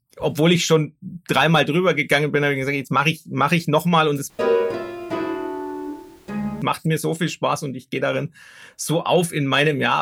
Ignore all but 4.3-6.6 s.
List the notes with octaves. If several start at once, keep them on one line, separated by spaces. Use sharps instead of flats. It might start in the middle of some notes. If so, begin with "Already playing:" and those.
F#4 G4 A#4 B4 C#5 D#5
F4 E5
D4 E4 F#4 G#4 C5
D2 G#3 G#4